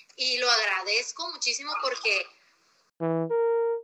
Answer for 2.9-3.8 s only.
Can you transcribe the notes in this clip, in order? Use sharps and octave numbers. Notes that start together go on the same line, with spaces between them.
E3
A#4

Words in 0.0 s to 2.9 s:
y lo agradezco muchísimo porque